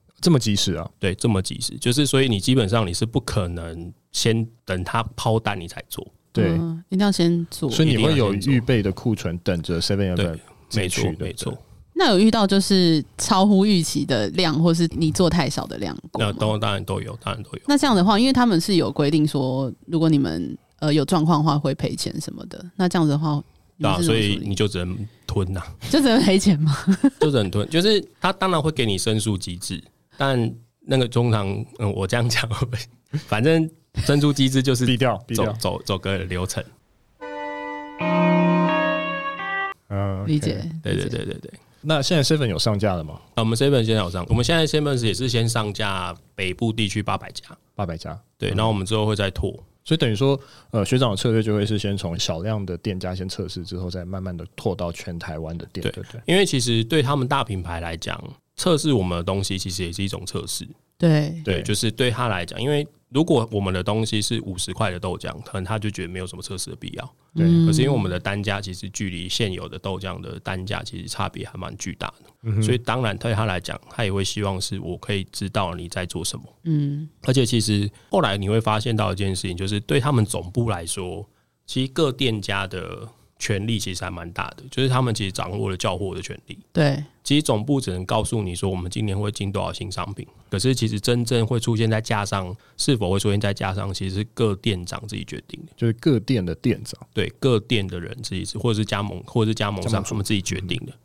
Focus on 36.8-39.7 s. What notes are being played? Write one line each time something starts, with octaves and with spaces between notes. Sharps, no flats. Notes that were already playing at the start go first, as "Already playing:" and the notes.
D4 B4
F3 C#4 D#4
C#5
G4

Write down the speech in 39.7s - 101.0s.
嗯，理解。对对对对对。那现在 Seven 有上架了吗？啊，我们 Seven 现在有上，我们现在 Seven 也是先上架北部地区八百家，八百家，对，然后我们之后会再拓，所以等于说，呃，学长的策略就会是先从小量的店家先测试，之后再慢慢的拓到全台湾的店，对对对。因为其实对他们大品牌来讲，测试我们的东西其实也是一种测试，对对，就是对他来讲，因为。如果我们的东西是五十块的豆浆，可能他就觉得没有什么测试的必要。对，可是因为我们的单价其实距离现有的豆浆的单价其实差别还蛮巨大的，嗯，所以当然对他来讲，他也会希望是我可以知道你在做什么。嗯，而且其实后来你会发现到一件事情，就是对他们总部来说，其实各店家的。权力其实还蛮大的，就是他们其实掌握了叫货的权利。对，其实总部只能告诉你说，我们今年会进多少新商品，可是其实真正会出现在架上，是否会出现在架上，其实是各店长自己决定的，就是各店的店长，对，各店的人自己是，或者是加盟，或者是加盟商他们自己决定的。